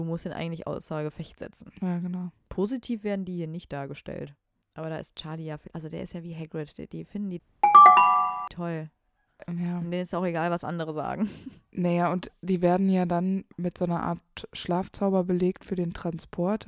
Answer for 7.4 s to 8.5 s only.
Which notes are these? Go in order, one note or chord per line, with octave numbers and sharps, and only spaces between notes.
G#5
D6
F#5
B5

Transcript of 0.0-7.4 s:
musst ihn eigentlich außer Gefecht setzen. ja, genau. Positiv werden die hier nicht dargestellt. Aber da ist Charlie ja, also der ist ja wie Hagrid, die, die finden die